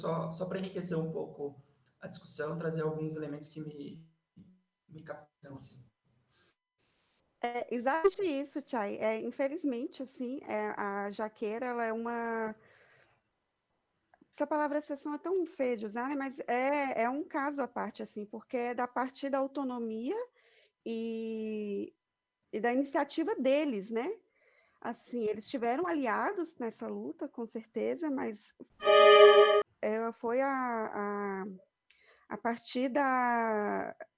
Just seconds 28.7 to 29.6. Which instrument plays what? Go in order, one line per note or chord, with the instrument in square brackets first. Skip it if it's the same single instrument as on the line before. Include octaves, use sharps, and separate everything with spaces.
[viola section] G#4 D5 D#5